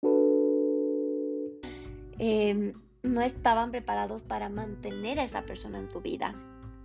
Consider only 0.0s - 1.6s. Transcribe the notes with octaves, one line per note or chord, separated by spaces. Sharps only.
D4 F#4 A4 B4